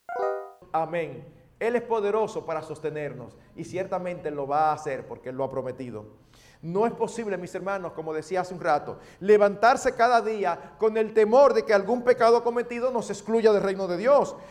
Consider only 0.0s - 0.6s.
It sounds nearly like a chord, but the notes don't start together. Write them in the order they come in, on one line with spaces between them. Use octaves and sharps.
F5 F#5 B4 G4 D#5